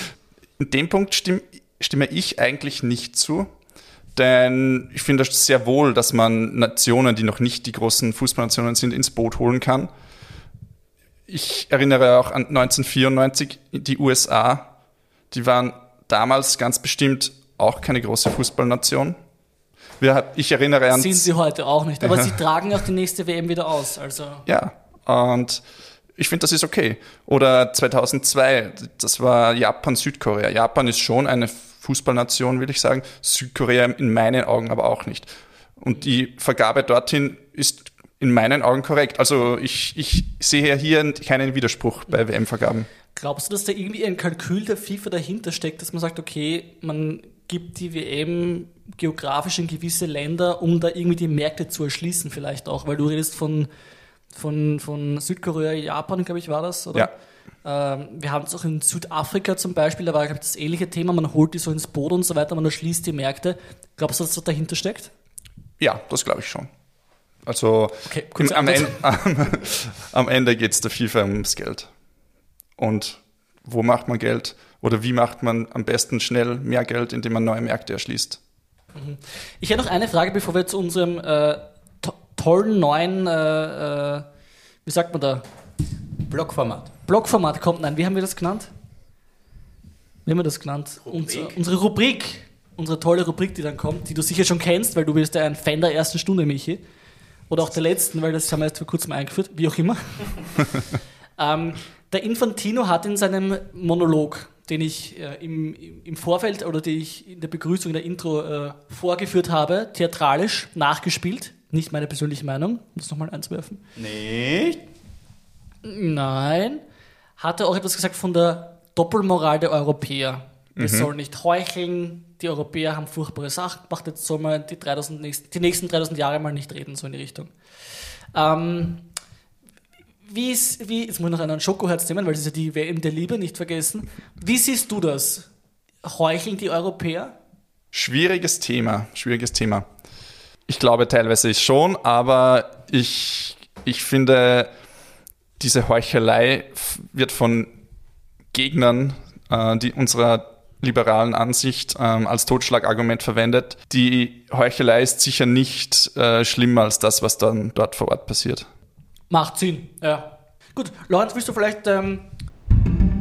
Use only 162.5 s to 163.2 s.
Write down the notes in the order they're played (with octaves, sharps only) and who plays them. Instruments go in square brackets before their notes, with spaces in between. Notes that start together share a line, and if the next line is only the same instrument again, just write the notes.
[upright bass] A2
E3
G3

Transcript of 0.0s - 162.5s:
In dem Punkt stimme, stimme ich eigentlich nicht zu. Denn ich finde es sehr wohl, dass man Nationen, die noch nicht die großen Fußballnationen sind, ins Boot holen kann. Ich erinnere auch an 1994, die USA, die waren damals ganz bestimmt auch keine große Fußballnation. Ich erinnere an. Sind sie heute auch nicht, aber sie tragen auch die nächste WM wieder aus. Also. Ja, und ich finde, das ist okay. Oder 2002, das war Japan, Südkorea. Japan ist schon eine Fußballnation, will ich sagen. Südkorea in meinen Augen aber auch nicht. Und die Vergabe dorthin ist in meinen Augen korrekt. Also ich, ich sehe hier keinen Widerspruch bei WM-Vergaben. Glaubst du, dass da irgendwie ein Kalkül der FIFA dahinter steckt, dass man sagt, okay, man gibt die WM geografisch in gewisse Länder, um da irgendwie die Märkte zu erschließen vielleicht auch, weil du redest von, von, von Südkorea, Japan, glaube ich, war das, oder? Ja. Ähm, wir haben es auch in Südafrika zum Beispiel, da war ich, das ähnliche Thema, man holt die so ins Boot und so weiter, man erschließt die Märkte. Glaubst du, dass das dahinter steckt? Ja, das glaube ich schon. Also okay, am, Ende, am, am Ende geht es der FIFA ums Geld. Und wo macht man Geld? Oder wie macht man am besten schnell mehr Geld, indem man neue Märkte erschließt? Mhm. Ich hätte noch eine Frage, bevor wir zu unserem äh, to tollen neuen, äh, äh, wie sagt man da? Blogformat. Blogformat kommt. Nein, wie haben wir das genannt? Wie haben wir das genannt? Unser, unsere Rubrik. Unsere tolle Rubrik, die dann kommt, die du sicher schon kennst, weil du bist ja ein Fan der ersten Stunde, Michi. Oder auch der letzten, weil das haben wir erst vor kurzem eingeführt, wie auch immer. ähm, der Infantino hat in seinem Monolog, den ich äh, im, im Vorfeld oder den ich in der Begrüßung, in der Intro äh, vorgeführt habe, theatralisch nachgespielt. Nicht meine persönliche Meinung, um das nochmal einzuwerfen. Nicht? Nein. Hat er auch etwas gesagt von der Doppelmoral der Europäer. Wir sollen nicht heucheln, die Europäer haben furchtbare Sachen gemacht, jetzt sollen wir die, 3000 nächsten, die nächsten 3000 Jahre mal nicht reden, so in die Richtung. Ähm, wie ist, wie, jetzt muss ich noch einen Schokoherz nehmen, weil das ist ja die WM der Liebe, nicht vergessen. Wie siehst du das? Heucheln die Europäer? Schwieriges Thema, schwieriges Thema. Ich glaube teilweise schon, aber ich, ich finde, diese Heuchelei wird von Gegnern äh, die unserer liberalen Ansicht ähm, als Totschlagargument verwendet. Die Heuchelei ist sicher nicht äh, schlimmer als das, was dann dort vor Ort passiert. Macht Sinn, ja. Gut, Lorenz, willst du vielleicht ähm,